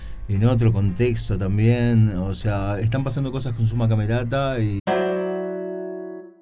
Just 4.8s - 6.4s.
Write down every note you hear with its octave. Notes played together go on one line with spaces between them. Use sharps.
F#3 E4 F#4 C5 D5 E5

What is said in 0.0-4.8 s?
en otro contexto también. O sea, están pasando cosas con Suma Camerata y,